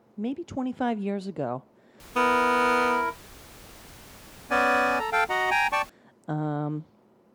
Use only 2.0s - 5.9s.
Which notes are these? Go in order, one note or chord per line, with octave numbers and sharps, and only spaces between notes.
B3 E4 A#4
B3 C#4 D5 G#5
A4 A#5
A4 F5 G5
F#4 D#5 F#5 A#5
G5 G#5 A#5
D5 G5 A5 C#6